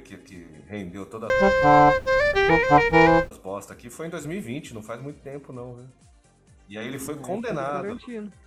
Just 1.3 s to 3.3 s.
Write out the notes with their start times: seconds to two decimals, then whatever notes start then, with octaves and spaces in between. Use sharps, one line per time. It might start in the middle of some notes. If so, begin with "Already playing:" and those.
Already playing: C5
1.41 G3
1.63 D3
2.05 C5
2.20 D5
2.34 G4
2.49 E3 A#4
2.62 C5
2.70 D3
2.77 A#4
2.91 E3 A#4
3.06 C5